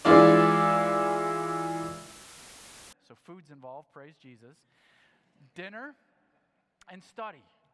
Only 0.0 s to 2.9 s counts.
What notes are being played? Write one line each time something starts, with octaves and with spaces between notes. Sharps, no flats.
E3 G#3 E4 F4 D5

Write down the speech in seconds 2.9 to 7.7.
So food's involved, praise Jesus. Dinner and study.